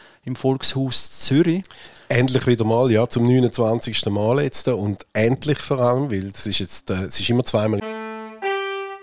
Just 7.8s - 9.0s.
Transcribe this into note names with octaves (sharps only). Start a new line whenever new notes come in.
A3
G4